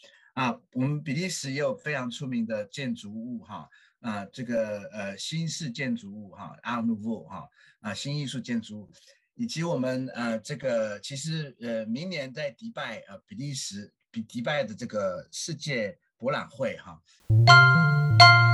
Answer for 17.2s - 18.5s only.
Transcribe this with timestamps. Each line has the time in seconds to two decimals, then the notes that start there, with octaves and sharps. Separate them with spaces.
17.30 A2
17.39 A#2
17.47 C3 F5 C6 F6
17.75 E3
17.84 D3
18.10 A2
18.20 A#2 F5 C6 F6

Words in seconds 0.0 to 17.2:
啊，我们比利时也有非常出名的建筑物哈。啊，这个呃新式建筑物哈，Art Nouveau 哈，啊新艺术建筑物，以及我们呃这个其实呃明年在迪拜呃比利时比迪拜的这个世界博览会哈，